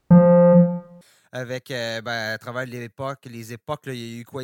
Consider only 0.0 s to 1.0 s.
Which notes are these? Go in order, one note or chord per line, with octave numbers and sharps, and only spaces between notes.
F3